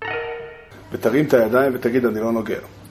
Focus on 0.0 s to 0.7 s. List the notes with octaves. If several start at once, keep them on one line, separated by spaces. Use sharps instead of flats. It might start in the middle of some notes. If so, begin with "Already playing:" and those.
A4 A#4 D#5 F#5 A#5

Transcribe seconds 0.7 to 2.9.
ותרים את הידיים ותגיד אני לא נוגע.